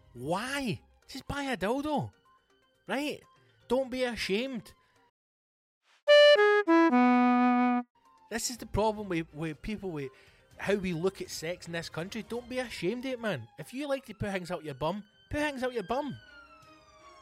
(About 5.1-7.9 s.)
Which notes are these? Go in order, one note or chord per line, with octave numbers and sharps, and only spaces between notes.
D5
G#4
E4
B3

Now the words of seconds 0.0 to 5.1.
Why? Just buy a dildo, right? Don't be ashamed.